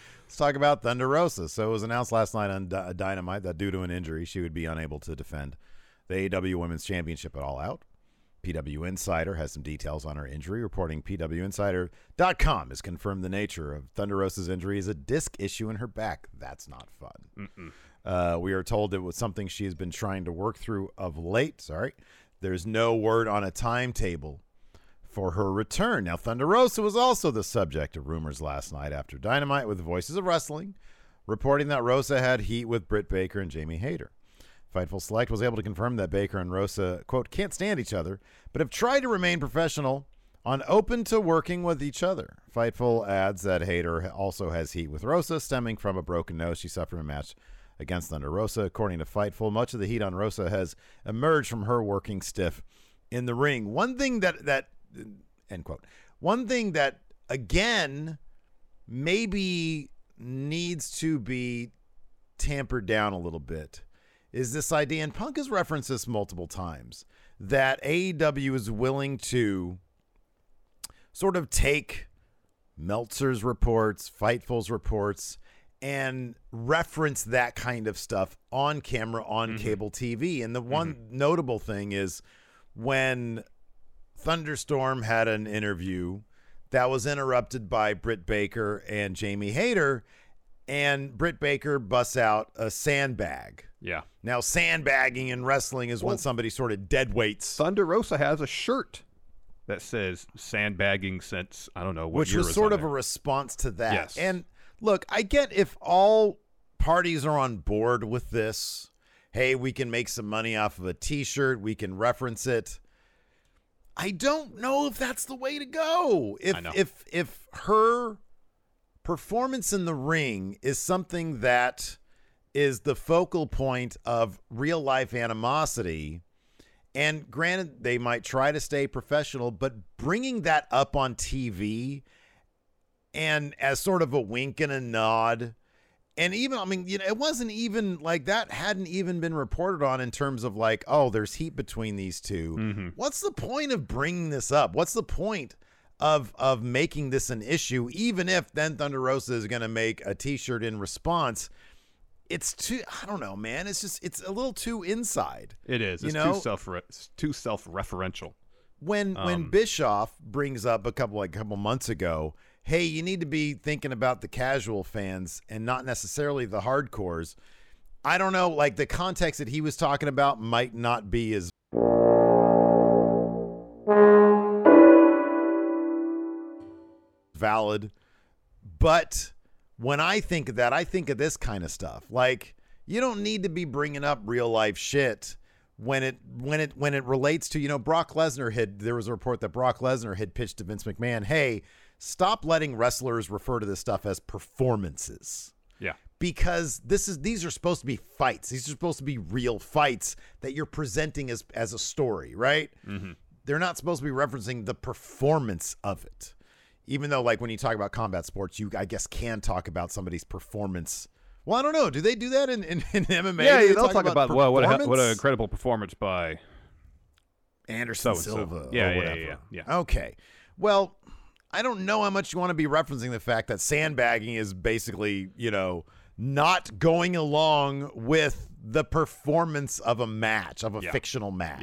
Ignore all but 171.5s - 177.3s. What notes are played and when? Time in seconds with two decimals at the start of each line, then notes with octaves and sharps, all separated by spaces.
171.74 A#1
173.88 G#3
174.65 C#4 D4 E4 G4 B4 C#5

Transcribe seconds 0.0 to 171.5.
Let's talk about Thunder Rosa. So it was announced last night on Dy- Dynamite that due to an injury, she would be unable to defend the AEW Women's Championship at All Out. PW Insider has some details on her injury, reporting PWInsider.com has confirmed the nature of Thunder Rosa's injury is a disc issue in her back. That's not fun. Uh, we are told it was something she has been trying to work through of late. Sorry. There's no word on a timetable for her return. Now, Thunder Rosa was also the subject of rumors last night after Dynamite with Voices of Wrestling, reporting that Rosa had heat with Britt Baker and Jamie Hayter. Fightful Select was able to confirm that Baker and Rosa, quote, can't stand each other, but have tried to remain professional on open to working with each other. Fightful adds that Hayter also has heat with Rosa, stemming from a broken nose she suffered in a match against Thunder Rosa. According to Fightful, much of the heat on Rosa has emerged from her working stiff in the ring. One thing that that end quote. One thing that again maybe needs to be tampered down a little bit is this idea, and Punk has referenced this multiple times, that AEW is willing to sort of take Meltzer's reports, Fightful's reports, and reference that kind of stuff on camera on mm-hmm. cable TV. And the one mm-hmm. notable thing is when Thunderstorm had an interview that was interrupted by Britt Baker and Jamie Hayter, and Britt Baker busts out a sandbag. Yeah. Now, sandbagging in wrestling is when somebody sort of dead weights, Thunder Rosa has a shirt that says sandbagging since I don't know what which was sort of a response to that. Yes. And look, I get if all parties are on board with this, hey, we can make some money off of a t shirt, we can reference it. I don't know if that's the way to go. If if if her performance in the ring is something that is the focal point of real life animosity, and granted, they might try to stay professional, but bringing that up on TV and as sort of a wink and a nod, and even, I mean, you know, it wasn't even like that hadn't even been reported on in terms of like, oh, there's heat between these 2 mm-hmm. What's the point of bringing this up? What's the point of of making this an issue, even if then Thunder Rosa is going to make a T-shirt in response? It's too, I don't know, man. It's just, it's a little too inside. It is. You know, too self it's too self referential. When Um, when Bischoff brings up a couple like a couple months ago, hey, you need to be thinking about the casual fans and not necessarily the hardcores. I don't know, like the context that he was talking about might not be as